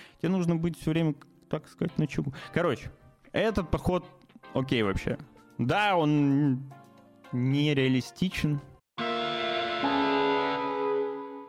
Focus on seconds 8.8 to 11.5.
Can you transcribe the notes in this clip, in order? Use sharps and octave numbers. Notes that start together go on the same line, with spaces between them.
D3 A#3 F4 E5
C#4 G#4 B4 G#5 A5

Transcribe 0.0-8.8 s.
Тебе нужно быть все время, так сказать, на чеку. Короче, этот поход окей вообще. Да, он нереалистичен,